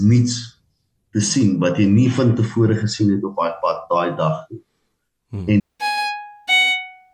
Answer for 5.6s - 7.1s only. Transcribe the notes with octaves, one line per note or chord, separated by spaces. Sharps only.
G#5
F#5